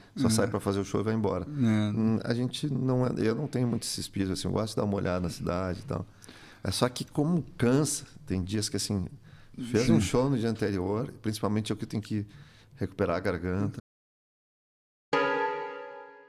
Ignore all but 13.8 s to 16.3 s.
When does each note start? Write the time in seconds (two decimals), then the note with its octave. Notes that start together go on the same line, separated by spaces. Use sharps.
15.13 C#4 G#4 A#4 B4 C#5 A5